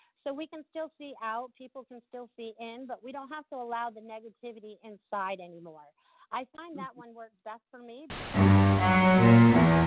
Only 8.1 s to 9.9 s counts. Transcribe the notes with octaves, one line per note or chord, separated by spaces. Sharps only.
G2
F#3
A#2
E2